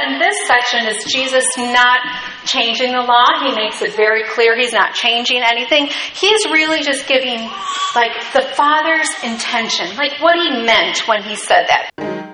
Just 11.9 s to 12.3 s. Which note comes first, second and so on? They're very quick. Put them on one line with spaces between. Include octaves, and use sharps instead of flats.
D#3 G#3 D#4 F#3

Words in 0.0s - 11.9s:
And this section is Jesus not changing the law. He makes it very clear he's not changing anything. He's really just giving, like, the Father's intention, like what he meant when he said that.